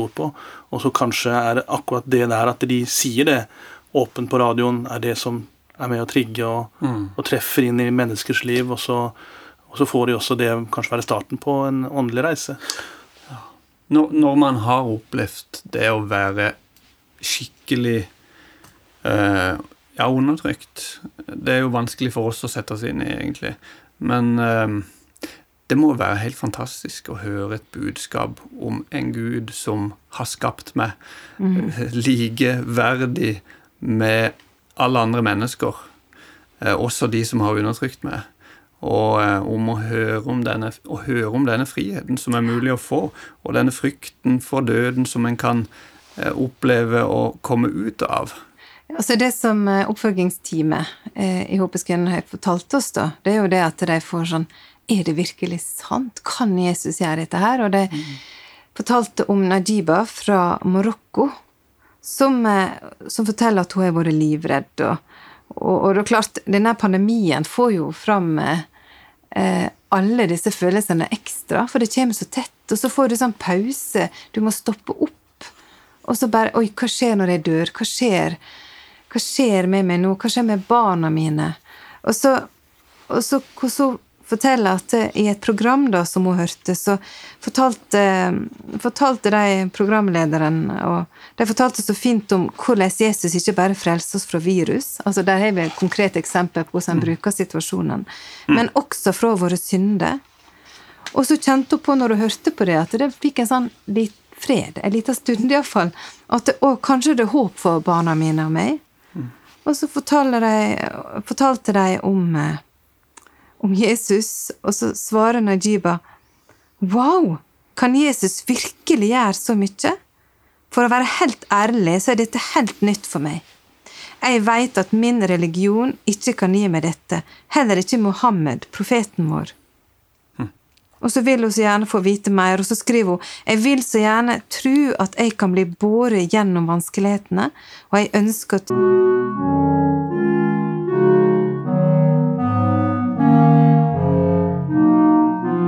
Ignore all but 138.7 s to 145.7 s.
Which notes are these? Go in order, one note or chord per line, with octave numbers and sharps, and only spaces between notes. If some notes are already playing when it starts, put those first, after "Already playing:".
Already playing: B2 G#3 B3 F#4
F2 D#3 F#3 C#4
D#3 G#3 C#4 F4
C#3 F3 G#3 D#4 F#4
D#3 F#3 B3
G#2 F#3 B3
D#3 A#3 C#4
F#2 C#3 F3
B2 F#3 A#3 D#4
F3 B3 F4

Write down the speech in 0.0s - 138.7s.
ord på. Og så kanskje er det akkurat det der at de sier det åpent på radioen, er det som er med å trigge og, mm. og treffer inn i menneskers liv. Og så, og så, får de også det kanskje være starten på en åndelig reise. Når, når man har opplevd det å være skikkelig eh, ja, undertrykt Det er jo vanskelig for oss å sette oss inn i, egentlig. Men uh, det må være helt fantastisk å høre et budskap om en gud som har skapt meg mm. likeverdig med alle andre mennesker. eh, også de som har undertrykt meg. Og eh, om å høre om, denne, å høre om denne friheten som er mulig å få, og denne frykten for døden som en kan eh, oppleve å komme ut av. Altså Det som oppfølgingsteamet i Håpets har fortalte oss, da, det er jo det at de får sånn Er det virkelig sant? Kan Jesus gjøre dette her? Og det fortalte om Najiba fra Marokko, som, eh, som, forteller at hun har vært livredd. Og, og, og, det er klart, denne pandemien får jo fram eh, alle disse følelsene ekstra, for det kommer så tett, og så får du sånn pause. Du må stoppe opp. Og så bare Oi, hva skjer når jeg dør? Hva skjer? Hva skjer med meg nå? Hva skjer med barna mine? Og så, og så, og så forteller at i et program da, som hun hørte, så fortalte, fortalte de programlederen og De fortalte så fint om hvordan Jesus ikke bare frelser oss fra virus. altså Der har vi et konkret eksempel på hvordan han mm. bruker situasjonen. Mm. Men også fra våre synder. Og så kjente hun på, når hun hørte på det, at det fikk en sånn litt fred. En liten stund iallfall. At det, å, kanskje det er håp for barna mine og meg. Og så de, fortalte de om, eh, om Jesus, og så svarer Najiba Wow! Kan Jesus virkelig gjøre så mye? For å være helt ærlig så er dette helt nytt for meg. Jeg veit at min religion ikke kan gi meg dette, heller ikke Mohammed, profeten vår. Og så vil hun så gjerne få vite mer, og så skriver hun jeg vil så gjerne tro at jeg kan bli båret gjennom vanskelighetene, og jeg ønsker å